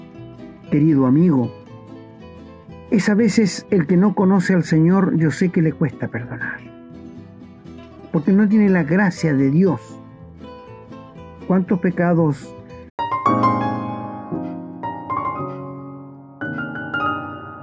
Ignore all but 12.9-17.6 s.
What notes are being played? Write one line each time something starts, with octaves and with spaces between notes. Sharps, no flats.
A#5
C6
A#2 G#3 C4 D#4 C#6
C6
G#5
F3 C4 D#4
A#5
C6
C#6
C6
C#3 F#3 C#4 D#6
C3 D#3 A#3 C#4 F#6
F6
F#6
F6
D#6
F6